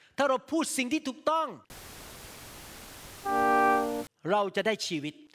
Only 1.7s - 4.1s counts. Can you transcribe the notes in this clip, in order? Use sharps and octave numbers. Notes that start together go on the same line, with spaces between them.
A#3 D4 G4